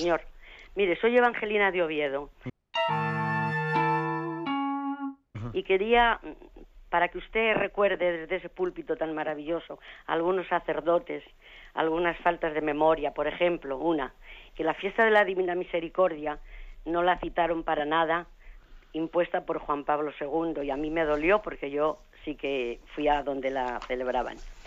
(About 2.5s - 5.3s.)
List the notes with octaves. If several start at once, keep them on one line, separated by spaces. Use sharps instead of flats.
E5 A#5
A2 D#3 A5
E4
C#4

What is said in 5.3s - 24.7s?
y quería, para que usted recuerde desde ese púlpito tan maravilloso, algunos sacerdotes, algunas faltas de memoria. Por ejemplo, una, que la fiesta de la Divina Misericordia no la citaron para nada, impuesta por Juan Pablo II, y a mí me dolió porque yo sí que fui a donde la celebraban.